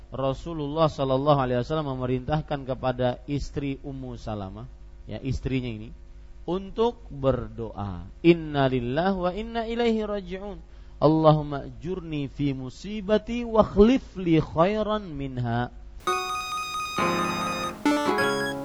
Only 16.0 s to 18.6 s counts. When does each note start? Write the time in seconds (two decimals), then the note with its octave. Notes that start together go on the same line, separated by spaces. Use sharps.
16.07 F#4 D#6
16.98 G#1 D#2 F3 G#3 A3
17.86 D4 A4
18.05 G#3 E4 F#4 G#4
18.18 C#3 C#4 G#6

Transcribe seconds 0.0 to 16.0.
Rasulullah Sallallahu Alaihi Wasallam memerintahkan kepada istri Ummu Salamah, ya istrinya ini, untuk berdoa. Inna lillah wa inna ilaihi raji'un. Allahumma jurni fi musibati wa li khairan minha.